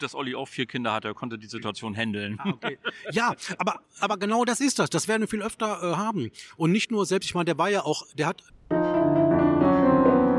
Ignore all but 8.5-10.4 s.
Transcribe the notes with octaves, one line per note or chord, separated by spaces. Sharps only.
F3 D#4
E4
D3
E4
F2
D4
F#3 C#4
C4
D#3
B3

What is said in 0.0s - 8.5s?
dass Olli auch vier Kinder hatte, er konnte die Situation handeln. Ah, okay. Ja, aber, aber genau das ist das. Das werden wir viel öfter äh, haben. Und nicht nur selbst, ich meine, der war ja auch, der hat,